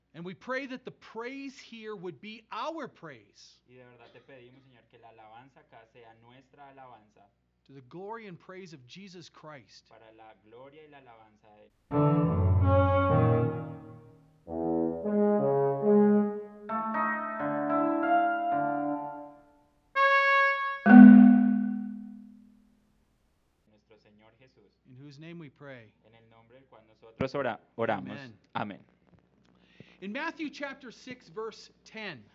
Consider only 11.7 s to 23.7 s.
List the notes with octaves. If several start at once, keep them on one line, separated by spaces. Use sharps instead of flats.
D3 E3
F#2 A2
C#4
A#2 D#3
E2
G#3
C#3
G#3
A3
D#4
D3
E4
F5
D3
C#5
G#3 B3